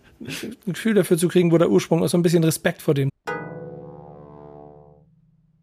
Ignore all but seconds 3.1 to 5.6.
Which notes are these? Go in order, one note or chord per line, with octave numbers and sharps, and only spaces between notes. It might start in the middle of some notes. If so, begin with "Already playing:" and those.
D2 B2 D#3 F3 D#4 G#4 A#4 B4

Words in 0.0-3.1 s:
ein Gefühl dafür zu kriegen, wo der Ursprung ist, so ein bisschen Respekt vor dem